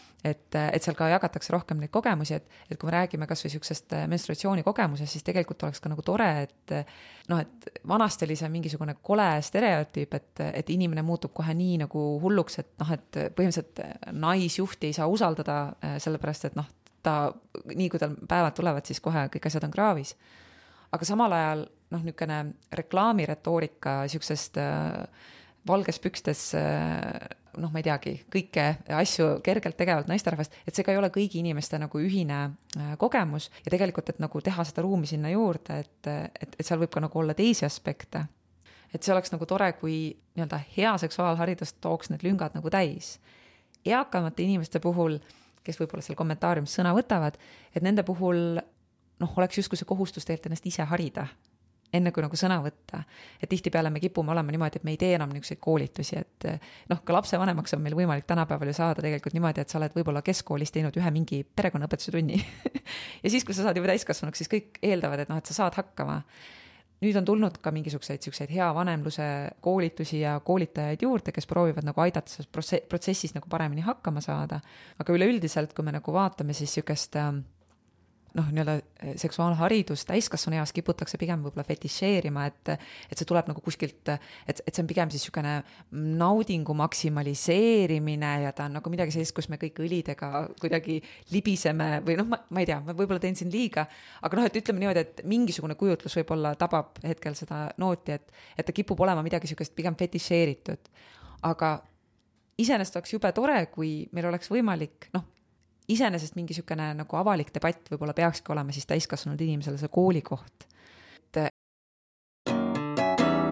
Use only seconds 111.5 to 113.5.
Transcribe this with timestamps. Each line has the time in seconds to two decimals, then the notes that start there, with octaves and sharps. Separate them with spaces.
112.46 F#2 D#3 A#3
112.75 D3
112.97 F#2 E5 G#5
113.18 E2 E3 G3 C#4 D#4 E5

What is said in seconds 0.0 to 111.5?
et, et seal ka jagatakse rohkem neid kogemusi, et, et kui me räägime kasvõi sihukesest äh, menstruatsiooni kogemusest, siis tegelikult oleks ka nagu tore, et noh, et vanasti oli see mingisugune kole stereotüüp, et, et inimene muutub kohe nii nagu hulluks, et noh, et põhimõtteliselt naisjuhti ei saa usaldada, äh, sellepärast et noh, ta, nii kui tal päevad tulevad, siis kohe kõik asjad on kraavis. aga samal ajal noh, niisugune reklaamiretoorika sihukesest äh, valges pükstes äh, noh, ma ei teagi, kõike asju kergelt tegevalt naisterahvast, et see ka ei ole kõigi inimeste nagu ühine äh, kogemus ja tegelikult, et nagu teha seda ruumi sinna juurde, et, et, et seal võib ka nagu olla teisi aspekte. et see oleks nagu tore, kui nii-öelda hea seksuaalharidus tooks need lüngad nagu täis. Eakamate inimeste puhul, kes võib-olla seal kommentaariumis sõna võtavad, et nende puhul noh, oleks justkui see kohustus tegelikult ennast ise harida enne kui nagu sõna võtta. et tihtipeale me kipume olema niimoodi, et me ei tee enam niisuguseid koolitusi, et noh, ka lapsevanemaks on meil võimalik tänapäeval ju saada tegelikult niimoodi, et sa oled võib-olla keskkoolis teinud ühe mingi perekonnaõpetuse tunni ja siis, kui sa saad juba täiskasvanuks, siis kõik eeldavad, et noh, et sa saad hakkama nüüd on tulnud ka mingisuguseid siukseid hea vanemluse koolitusi ja koolitajaid juurde, kes proovivad nagu aidata selles protsessis nagu paremini hakkama saada. aga üleüldiselt, kui me nagu vaatame siis sihukest äh, noh, nii-öelda eh, seksuaalharidus täiskasvanu eas kiputakse pigem võib-olla fetišeerima, et et see tuleb nagu kuskilt, et, et see on pigem siis niisugune naudingu maksimaliseerimine ja ta on nagu midagi sellist, kus me kõik õlidega kuidagi libiseme või noh, ma, ma ei tea, ma võib-olla teen siin liiga, aga noh, et ütleme niimoodi, et mingisugune kujutlus võib-olla tabab hetkel seda nooti, et et ta kipub olema midagi niisugust pigem fetišeeritud. aga iseenesest oleks jube tore, kui meil oleks võimalik, noh, iseenesest mingi niisugune nagu avalik debatt võib-olla peakski olema siis täiskasvanud inimesele see koolikoht. et,